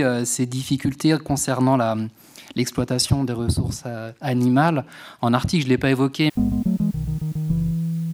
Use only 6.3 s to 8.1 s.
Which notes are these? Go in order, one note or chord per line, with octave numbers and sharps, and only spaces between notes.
B1 A2 G#3 B3
G#3 B3
F#3 A3
E3 G#3
B1 B2 D#3
D#3
D#3
D#3
F#1 F#2 C#3 E3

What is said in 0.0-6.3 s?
euh, ces difficultés concernant la, l'exploitation des ressources euh, animales. En Arctique, je ne l'ai pas évoqué,